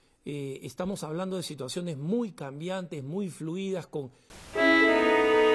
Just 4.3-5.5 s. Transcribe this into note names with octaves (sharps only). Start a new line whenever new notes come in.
C#4 E4 G#4
A4
B3 D#4
A4
A4